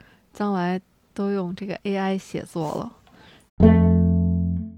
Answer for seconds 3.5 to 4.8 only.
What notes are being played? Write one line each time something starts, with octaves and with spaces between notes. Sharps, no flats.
F2 A3